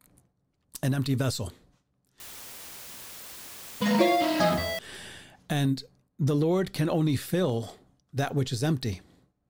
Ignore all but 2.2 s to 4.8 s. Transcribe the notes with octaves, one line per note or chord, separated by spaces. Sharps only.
G#3 A#3 B4 A#5
E4 F4 C#5 F5
D#4 E5
E2 F3 D#5 E5 G#5
F2 E5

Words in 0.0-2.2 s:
an empty vessel.